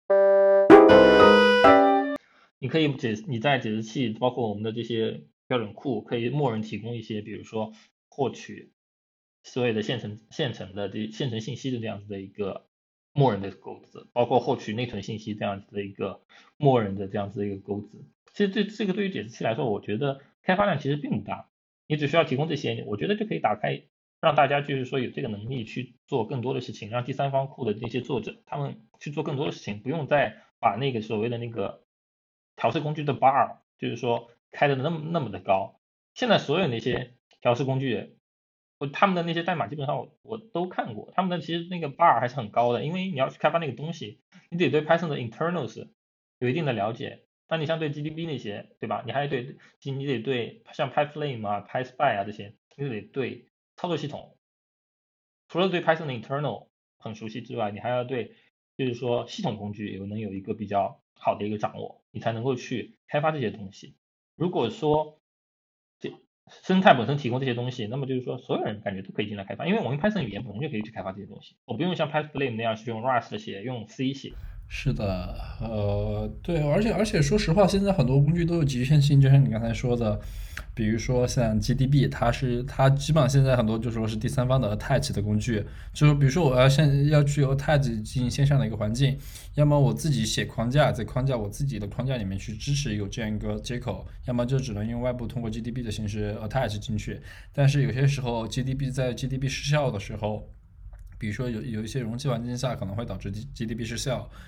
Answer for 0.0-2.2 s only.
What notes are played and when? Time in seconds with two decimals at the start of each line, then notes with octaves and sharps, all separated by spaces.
0.10 G3
0.70 G#2 E4 G4 G#4
0.89 C2 A4 B4 C5
1.20 G#3 A#4 D#6
1.64 C#4 G4 D5 E5